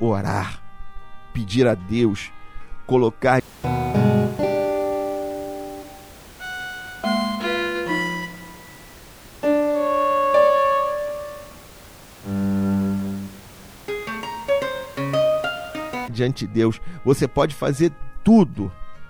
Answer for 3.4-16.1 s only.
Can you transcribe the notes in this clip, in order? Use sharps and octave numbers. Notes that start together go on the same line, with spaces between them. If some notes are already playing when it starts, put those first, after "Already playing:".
D#2 B2 B3
G2 B2 D3 G#3
D4 G4
F#5
G#3 A#3 C6
F4 B4
F3 D#4 B5
D4
C#5
D5
G2
G#4
A3
A#5
C#5
C5
C#3
D#5
F5
D#4
B3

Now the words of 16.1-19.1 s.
diante de Deus. Você pode fazer tudo,